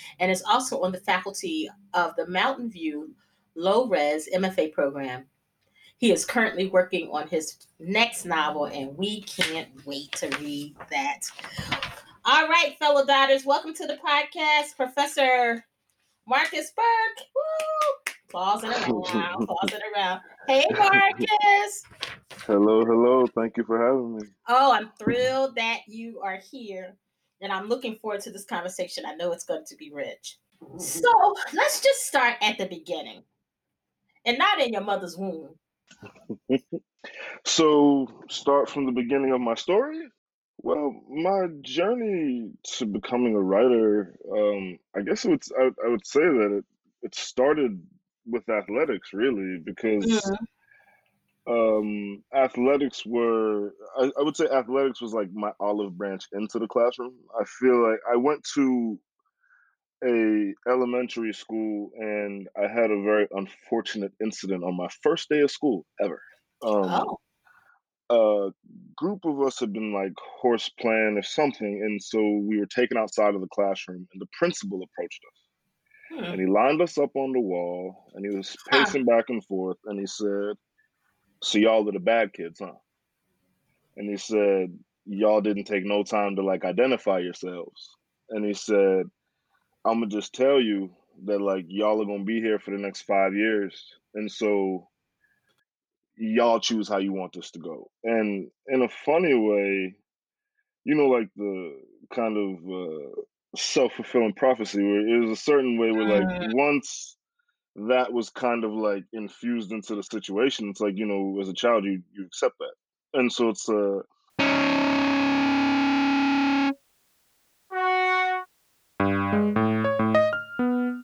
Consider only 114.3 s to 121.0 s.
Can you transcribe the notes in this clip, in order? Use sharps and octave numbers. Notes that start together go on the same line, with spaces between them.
C#4 D#4
F#4
G2
G#3
A2
C#5
A2
D#5
F6
B3